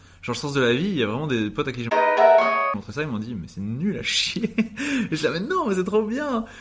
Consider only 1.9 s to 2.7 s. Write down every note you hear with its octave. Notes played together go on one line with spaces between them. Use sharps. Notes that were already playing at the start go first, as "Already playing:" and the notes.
D#4 A#4 B4 D#5
A4 A#4 E5 F#5
C#5 D#5